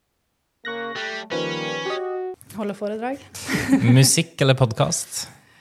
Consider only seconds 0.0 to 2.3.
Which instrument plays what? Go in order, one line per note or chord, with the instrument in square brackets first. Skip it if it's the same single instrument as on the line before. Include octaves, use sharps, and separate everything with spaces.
[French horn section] C#3 A#3 [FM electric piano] C#6 F#6 A#6
[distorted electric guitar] G3 [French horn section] A3
[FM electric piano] D#3 F3 B4 [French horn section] G3 A#3 [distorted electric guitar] C#4
[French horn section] F#4 [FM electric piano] G4 D#5